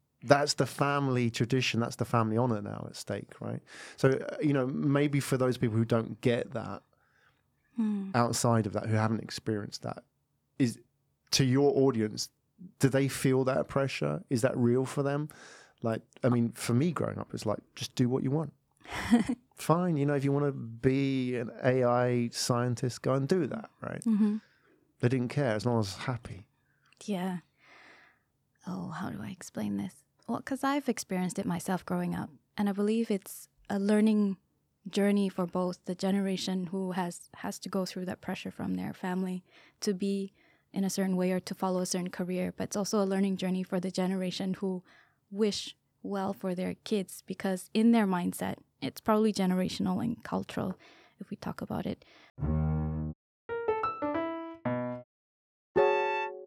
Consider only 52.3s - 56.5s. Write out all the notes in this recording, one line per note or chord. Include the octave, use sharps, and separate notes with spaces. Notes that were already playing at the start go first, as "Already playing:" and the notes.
D#2
A#4
A4
E6
D4
E4
B2
C#4 F#4 G#4 C#5 A5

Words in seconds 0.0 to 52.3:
that's the family tradition that's the family honor now at stake right so uh, you know maybe for those people who don't get that Hmm. outside of that who haven't experienced that is to your audience do they feel that pressure is that real for them like i mean for me growing up it's like just do what you want fine you know if you want to be an ai scientist go and do that right hmm they didn't care as long as happy Yeah. Oh, how do I explain this? Well, because I've experienced it myself growing up, and I believe it's a learning journey for both the generation who has has to go through that pressure from their family to be in a certain way or to follow a certain career, but it's also a learning journey for the generation who wish well for their kids because in their mindset, it's probably generational and cultural if we talk about it.